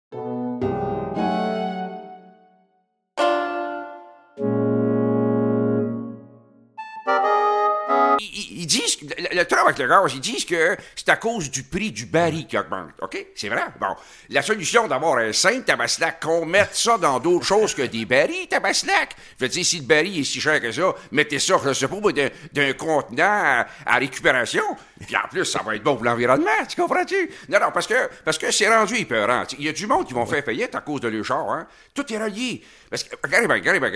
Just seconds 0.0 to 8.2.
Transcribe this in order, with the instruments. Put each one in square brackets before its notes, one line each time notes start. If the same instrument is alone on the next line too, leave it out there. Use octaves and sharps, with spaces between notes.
[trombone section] B2 B3 [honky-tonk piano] A4
[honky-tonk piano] C2 [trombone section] E3 F#3 G#3 [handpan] G4
[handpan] F#3 [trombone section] A3 [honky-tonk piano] D#4 G#5 [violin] F#5
[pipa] C3 D4 F4 F5
[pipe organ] A#2 G#3 C#4
[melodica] A5
C4 G4 A#4 D5
G#4 D#5
B3 C#4 G#4 E5